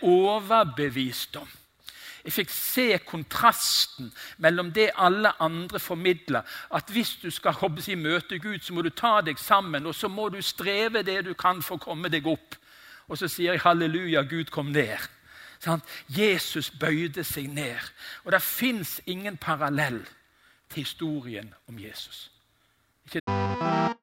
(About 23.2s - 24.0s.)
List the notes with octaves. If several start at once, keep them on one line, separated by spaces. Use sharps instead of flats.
G2 B3
B3
E3 G3
A#3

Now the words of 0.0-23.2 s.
overbevist om. Jeg fikk se kontrasten mellom det alle andre formidler. At hvis du skal si, møte Gud, så må du ta deg sammen, og så må du streve det du kan for å komme deg opp. Og så sier jeg halleluja, Gud kom ned. Sånn? Jesus bøyde seg ned. Og det fins ingen parallell til historien om Jesus. ikke